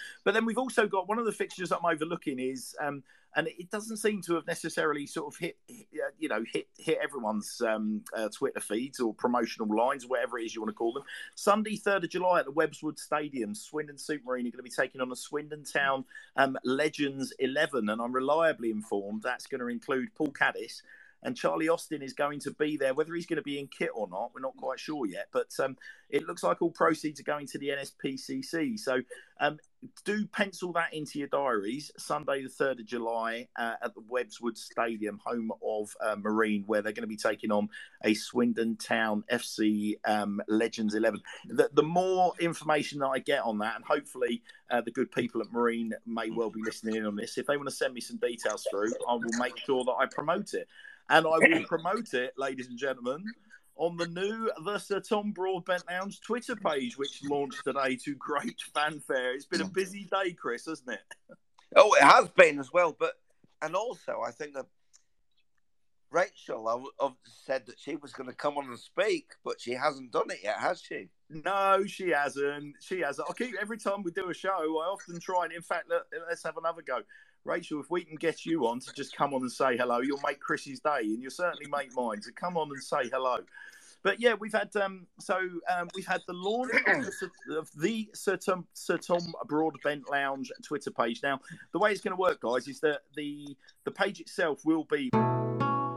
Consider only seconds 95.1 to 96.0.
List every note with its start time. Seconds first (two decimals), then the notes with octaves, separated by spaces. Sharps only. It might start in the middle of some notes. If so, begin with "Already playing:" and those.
95.13 B2 A3 E4
95.60 C#4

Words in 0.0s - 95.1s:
But then we've also got one of the fixtures I'm overlooking is, um, and it doesn't seem to have necessarily sort of hit, uh, you know, hit hit everyone's um, uh, Twitter feeds or promotional lines, whatever it is you want to call them. Sunday, third of July at the Webbswood Stadium, Swindon Supermarine are going to be taking on a Swindon Town um, Legends 11, and I'm reliably informed that's going to include Paul Caddis. And Charlie Austin is going to be there. Whether he's going to be in kit or not, we're not quite sure yet. But um, it looks like all proceeds are going to the NSPCC. So um, do pencil that into your diaries. Sunday, the 3rd of July, uh, at the Webbswood Stadium, home of uh, Marine, where they're going to be taking on a Swindon Town FC um, Legends 11. The, the more information that I get on that, and hopefully uh, the good people at Marine may well be listening in on this. If they want to send me some details through, I will make sure that I promote it. And I will promote it, ladies and gentlemen, on the new The Sir Tom Broadbent Lounge Twitter page, which launched today to great fanfare. It's been a busy day, Chris, hasn't it? Oh, it has been as well. But and also, I think that Rachel I, I said that she was going to come on and speak, but she hasn't done it yet, has she? No, she hasn't. She hasn't. I keep every time we do a show, I often try and, in fact, let, let's have another go. Rachel, if we can get you on to just come on and say hello, you'll make Chris's day, and you'll certainly make mine. So come on and say hello. But yeah, we've had um, so um, we've had the launch of the, of the Sir Tom, Sir Tom Broadbent Lounge Twitter page. Now, the way it's going to work, guys, is that the the page itself will be